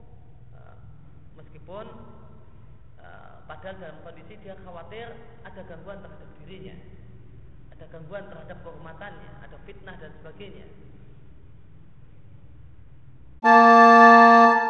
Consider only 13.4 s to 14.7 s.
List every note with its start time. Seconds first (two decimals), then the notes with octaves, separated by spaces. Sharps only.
13.44 A#3 A5